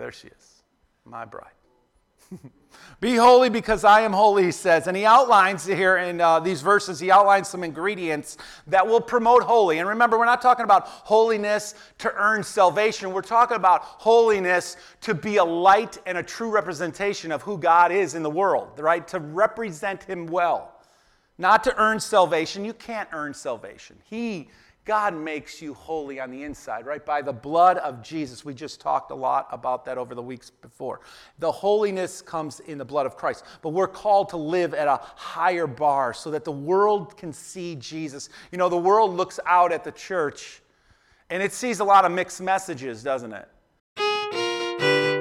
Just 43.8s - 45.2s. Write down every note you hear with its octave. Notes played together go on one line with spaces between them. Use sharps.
G#4
F4 A#4
D3 G4 B4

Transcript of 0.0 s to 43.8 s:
There she is. My bride. Be holy because I am holy, he says. And he outlines here in uh, these verses, he outlines some ingredients that will promote holy. And remember, we're not talking about holiness to earn salvation. We're talking about holiness to be a light and a true representation of who God is in the world, right? To represent him well. Not to earn salvation. You can't earn salvation. He God makes you holy on the inside, right? By the blood of Jesus. We just talked a lot about that over the weeks before. The holiness comes in the blood of Christ, but we're called to live at a higher bar so that the world can see Jesus. You know, the world looks out at the church and it sees a lot of mixed messages, doesn't it?